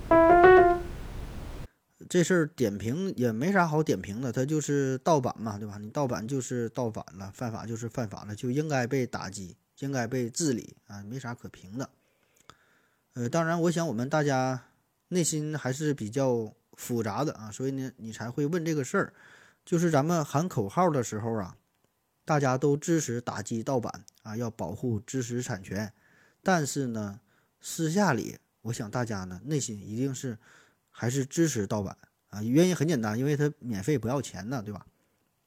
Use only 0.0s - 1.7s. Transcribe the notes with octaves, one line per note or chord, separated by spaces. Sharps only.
E4
F4
F#4
F4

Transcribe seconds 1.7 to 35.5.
这事儿点评也没啥好点评的，它就是盗版嘛，对吧？你盗版就是盗版了，犯法就是犯法了，就应该被打击，应该被治理啊，没啥可评的。呃，当然，我想我们大家内心还是比较复杂的啊，所以呢，你才会问这个事儿。就是咱们喊口号的时候啊，大家都支持打击盗版啊，要保护知识产权，但是呢，私下里，我想大家呢内心一定是。还是支持盗版啊？原因很简单，因为它免费不要钱呢，对吧？